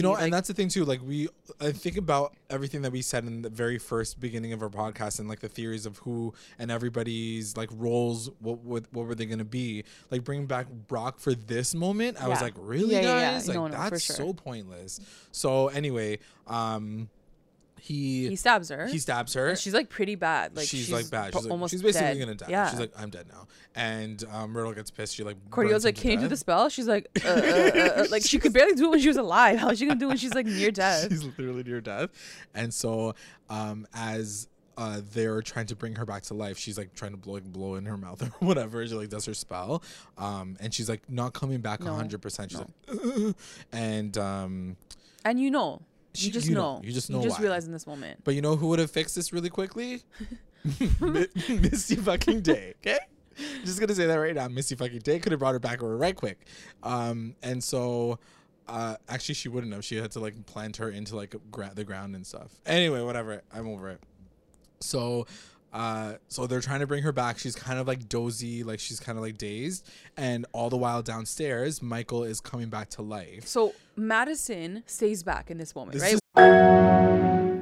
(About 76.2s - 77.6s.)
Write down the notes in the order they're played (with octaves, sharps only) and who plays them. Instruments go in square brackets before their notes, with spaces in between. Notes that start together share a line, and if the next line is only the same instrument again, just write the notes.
[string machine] F2 G#2 [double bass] F#3 [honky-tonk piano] F#4 G#6 [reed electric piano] A#4 E5 F#5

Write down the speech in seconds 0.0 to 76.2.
You know, like, and that's the thing too. Like we, I think about everything that we said in the very first beginning of our podcast, and like the theories of who and everybody's like roles. What would what were they going to be? Like bringing back Brock for this moment. I was like, really, Yeah, yeah, yeah. guys? No, Like no, that's sure. so pointless. So anyway, um, he he stabs her. he stabs her. and she's like pretty bad. Like she's, like bad. She's, like, almost she's basically dead. gonna die. Yeah. She's like, I'm dead now. And um, Myrtle gets pissed. She like Cordelia's like, can you do the spell? She's like, uh, uh, uh, uh, like she could barely do it when she was alive. How's she gonna do it when she's like near death? She's literally near death. And so, um, as uh, they're trying to bring her back to life, she's like trying to blow, like, blow in her mouth or whatever. She like does her spell, um, and she's like not coming back No, hundred percent. She's no. like, and um, And you know, you just you know, you just you know just why. realize in this moment. but you know who would have fixed this really quickly? Mi- Misty fucking Day. Okay. Just gonna say that right now. Misty fucking Day could have brought her back over right quick. Um, and so uh actually she wouldn't have. She had to like plant her into like gra- the ground and stuff. Anyway, whatever. I'm over it. So uh so they're trying to bring her back. She's kind of like dozy, like she's kind of like dazed, and all the while downstairs, Michael is coming back to life. So Madison stays back in this moment, This right?